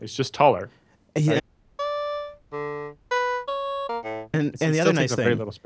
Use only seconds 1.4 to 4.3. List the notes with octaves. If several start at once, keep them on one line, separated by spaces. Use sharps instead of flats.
D5
D3
B4
C#5
A#3
A2